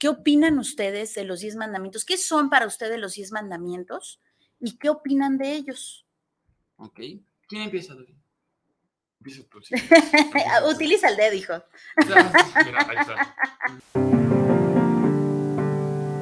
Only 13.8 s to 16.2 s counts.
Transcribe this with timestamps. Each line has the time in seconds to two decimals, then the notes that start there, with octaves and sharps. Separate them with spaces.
13.95 G2 C3
14.12 A#2 D3
14.31 G3 C4
14.49 F3 A#3
14.76 F3 A#3
15.03 D3 G3
15.58 D3 G3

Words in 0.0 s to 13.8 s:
¿qué opinan ustedes de los 10 mandamientos? ¿Qué son para ustedes los 10 mandamientos? Y qué opinan de ellos. Ok. ¿Quién empieza, Dori? Empieza tú, Utiliza el dedo, hijo. Mira, ahí está.